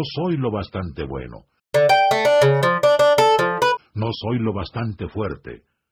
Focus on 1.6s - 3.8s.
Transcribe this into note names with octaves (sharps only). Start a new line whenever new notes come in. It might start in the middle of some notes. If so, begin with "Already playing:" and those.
D3
G5
A3
D4
C#3
F3
D4
D4
A4
F3
B4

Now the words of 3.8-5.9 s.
no soy lo bastante fuerte,